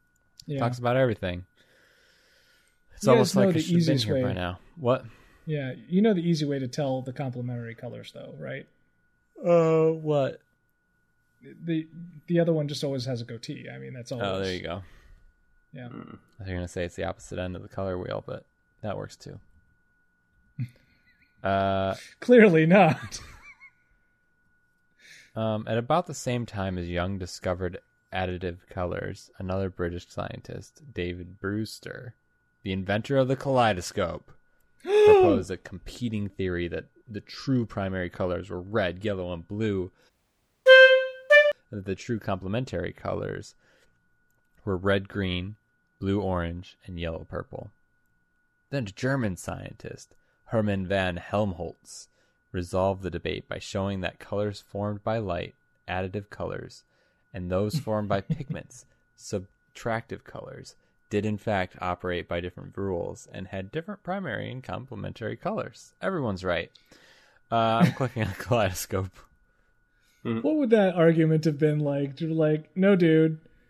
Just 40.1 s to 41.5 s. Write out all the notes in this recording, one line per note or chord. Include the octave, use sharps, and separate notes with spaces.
C5
D5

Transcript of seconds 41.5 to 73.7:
and that the true complementary colors were red, green, blue, orange, and yellow, purple. Then a German scientist, Hermann van Helmholtz, resolved the debate by showing that colors formed by light, additive colors, and those formed by pigments, subtractive colors, did in fact operate by different rules and had different primary and complementary colors. Everyone's right. Uh, I'm clicking on kaleidoscope. what would that argument have been like? Like, no, dude.